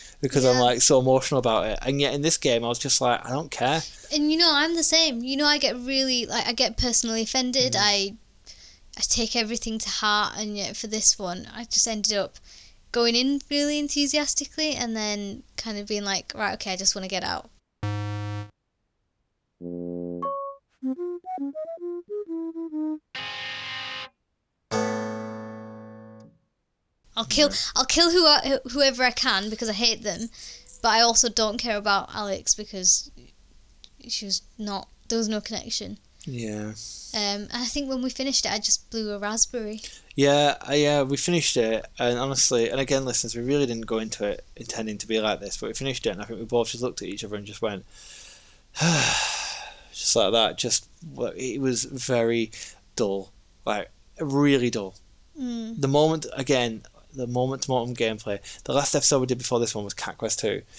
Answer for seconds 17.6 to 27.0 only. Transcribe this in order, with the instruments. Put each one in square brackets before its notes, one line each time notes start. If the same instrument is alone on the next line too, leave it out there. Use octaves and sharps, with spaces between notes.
[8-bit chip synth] G#2
[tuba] F2
[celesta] C#5 C#6
[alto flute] C4
F4
F#5
C#4
D#5
E5
F4
G#4
E4
E4
D#4
[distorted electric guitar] C4 G#4
[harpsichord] A2 A3 B3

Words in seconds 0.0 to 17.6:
because I'm like so emotional about it. And yet in this game, I was just like, I don't care. and you know, I'm the same. You know, I get really like I get personally offended. Mm-hmm. I I take everything to heart, and yet for this one, I just ended up going in really enthusiastically and then kind of being like, right, okay, I just want to get out.